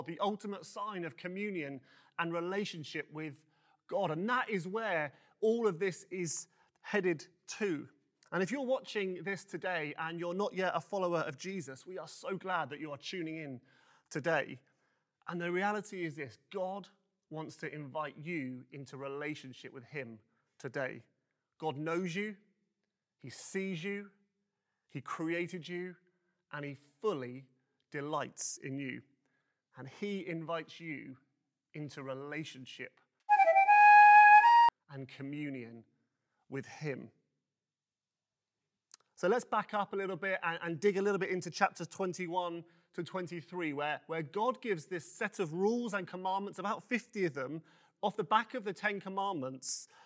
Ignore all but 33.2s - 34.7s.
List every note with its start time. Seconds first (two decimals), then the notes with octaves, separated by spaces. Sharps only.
33.29 G#5
33.38 G5
33.46 E5
33.54 G5
33.66 G#5
34.42 A#5